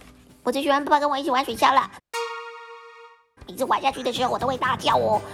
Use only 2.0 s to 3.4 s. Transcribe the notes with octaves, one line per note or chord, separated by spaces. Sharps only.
A#4 A#5 C#6 D#6 F6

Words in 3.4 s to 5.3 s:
每次玩下去的时候，我都会大叫哦。